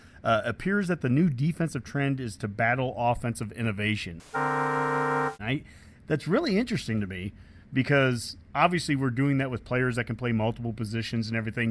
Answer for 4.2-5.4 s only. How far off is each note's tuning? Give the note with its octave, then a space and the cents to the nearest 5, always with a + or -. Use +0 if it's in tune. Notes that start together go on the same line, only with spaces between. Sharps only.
D3 +0 C4 +0 A#4 +0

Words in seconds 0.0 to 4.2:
Uh, appears that the new defensive trend is to battle offensive innovation.